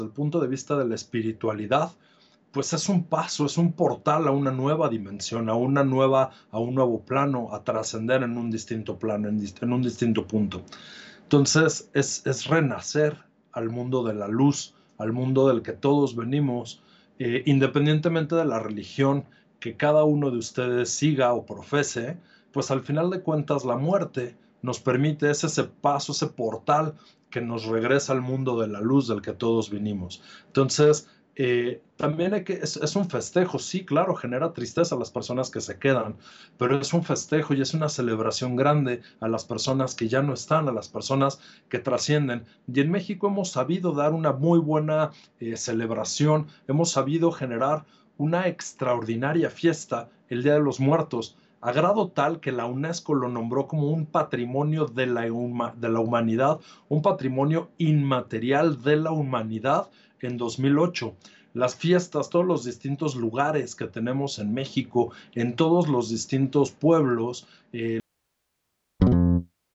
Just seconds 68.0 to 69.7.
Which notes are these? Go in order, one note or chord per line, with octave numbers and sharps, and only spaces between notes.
F#2
B2
F2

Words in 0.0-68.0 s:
el punto de vista de la espiritualidad, pues es un paso, es un portal a una nueva dimensión, a una nueva, a un nuevo plano, a trascender en un distinto plano, en, un distinto punto. Entonces es, es renacer, al mundo de la luz, al mundo del que todos venimos, eh, independientemente de la religión que cada uno de ustedes siga o profese, pues al final de cuentas la muerte nos permite ese, paso, ese portal que nos regresa al mundo de la luz del que todos vinimos. Entonces, eh, también hay que, es, un festejo, sí, claro, genera tristeza a las personas que se quedan, pero es un festejo y es una celebración grande a las personas que ya no están, a las personas que trascienden. Y en México hemos sabido dar una muy buena eh, celebración, hemos sabido generar una extraordinaria fiesta el Día de los Muertos, a grado tal que la UNESCO lo nombró como un patrimonio de la, de la humanidad, un patrimonio inmaterial de la humanidad en 2008. Las fiestas, todos los distintos lugares que tenemos en México, en todos los distintos pueblos, eh,